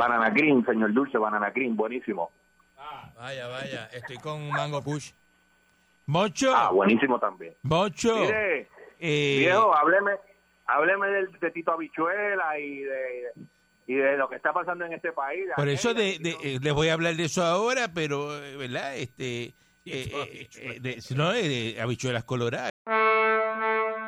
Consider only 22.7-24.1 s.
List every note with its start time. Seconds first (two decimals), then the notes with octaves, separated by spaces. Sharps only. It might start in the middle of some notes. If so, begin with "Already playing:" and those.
22.89 A3
23.58 A3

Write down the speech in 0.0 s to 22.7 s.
Banana Cream, señor Dulce, Banana Cream, buenísimo. Vaya, vaya. Estoy con Mango Kush. Mocho, Ah, buenísimo también. Mocho. Mire, eh, viejo, hábleme, hábleme del, de Tito Habichuela y de, y de lo que está pasando en este país. por eso de, de- eh, les voy a hablar de eso ahora, pero, eh, ¿verdad? Este, eh, eh, eh, de- no, eh, de habichuelas coloradas,